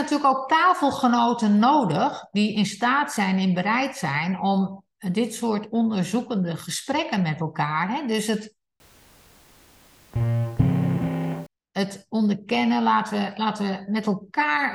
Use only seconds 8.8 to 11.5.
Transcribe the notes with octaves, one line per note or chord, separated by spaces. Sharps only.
A#2
A2 C#3 F3 C4
E3 C4